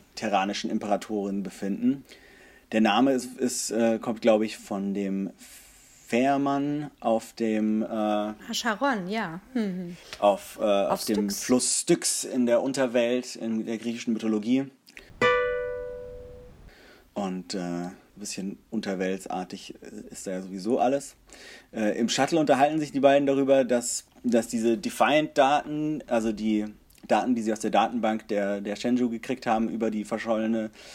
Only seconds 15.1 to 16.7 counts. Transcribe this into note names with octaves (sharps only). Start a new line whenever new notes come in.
B4 D5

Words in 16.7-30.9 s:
Und äh, ein bisschen unterweltsartig äh, ist da ja sowieso alles. Äh, Im Shuttle unterhalten sich die beiden darüber, dass, dass diese Defiant-Daten, also die Daten, die sie aus der Datenbank der, der Shenzhou gekriegt haben, über die verschollene